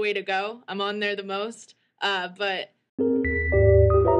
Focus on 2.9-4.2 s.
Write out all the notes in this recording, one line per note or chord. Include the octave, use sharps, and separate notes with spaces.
C4 G#4 A#4
D#2 B6
D#2 G#2 G4 D5
G4 D#6
F4 B4 C#5 E5 A#5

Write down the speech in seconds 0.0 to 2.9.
way to go. I'm on there the most. Uh, but